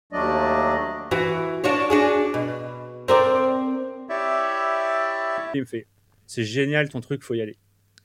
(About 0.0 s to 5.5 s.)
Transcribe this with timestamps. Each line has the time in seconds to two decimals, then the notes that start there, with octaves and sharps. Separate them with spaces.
0.13 D#2 F#3 A3 D4 D5 D#5
1.11 E3 F#4
1.64 D4 F#4 C#5
1.90 D4 F#4 G#4
2.34 B2
3.08 C4 A#4 D5
4.09 E4 G4 C#5 D5 E5